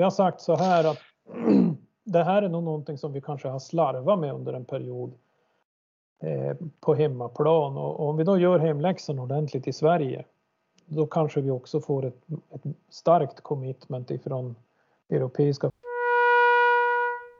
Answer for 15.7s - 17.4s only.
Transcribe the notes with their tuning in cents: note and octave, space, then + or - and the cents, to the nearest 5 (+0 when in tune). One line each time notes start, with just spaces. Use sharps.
B4 -40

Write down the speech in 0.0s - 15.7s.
har sagt så här att det här är nog någonting som vi kanske har slarvat med under en period eh, på hemmaplan och om vi då gör hemläxan ordentligt i Sverige då kanske vi också får ett, ett starkt commitment ifrån europeiska